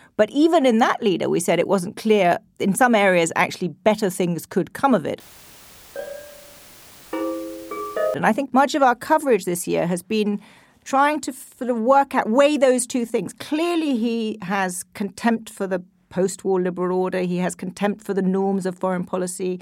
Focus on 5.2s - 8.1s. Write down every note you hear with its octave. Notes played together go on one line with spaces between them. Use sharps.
C#5 D5
E4 G#4 C5 A#5
G#4
A4 C5 D#5 E5